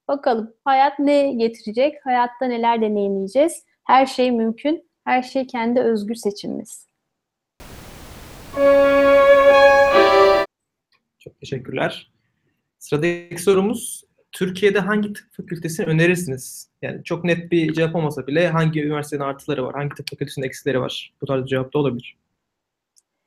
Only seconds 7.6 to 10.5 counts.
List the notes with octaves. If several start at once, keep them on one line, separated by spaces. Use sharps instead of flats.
C#4 C#5
G#5
E4 G4 D5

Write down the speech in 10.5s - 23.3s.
Çok teşekkürler. Sıradaki sorumuz Türkiye'de hangi tıp fakültesini önerirsiniz? Yani çok net bir cevap olmasa bile hangi üniversitenin artıları var, hangi tıp fakültesinin eksileri var? Bu tarz bir cevap da olabilir.